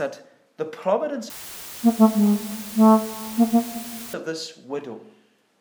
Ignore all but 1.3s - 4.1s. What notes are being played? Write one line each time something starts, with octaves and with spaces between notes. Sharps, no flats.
A#3
A3
G#3
A3
A#3
A#3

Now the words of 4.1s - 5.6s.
of this widow